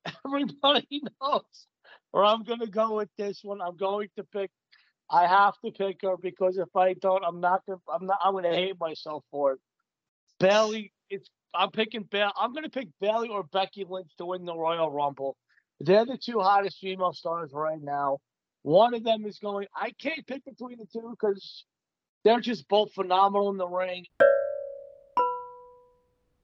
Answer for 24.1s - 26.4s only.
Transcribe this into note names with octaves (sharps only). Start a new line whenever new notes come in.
B4 C#5 D5 E5
B4 B5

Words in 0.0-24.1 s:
everybody knows where I'm going to go with this one. I'm going to pick. I have to pick her because if I don't, I'm not gonna. I'm not. I'm going to hate myself for it. Bayley, it's. I'm picking Bayley. I'm going to pick Bayley or Becky Lynch to win the Royal Rumble. They're the two hottest female stars right now. One of them is going. I can't pick between the two because they're just both phenomenal in the ring.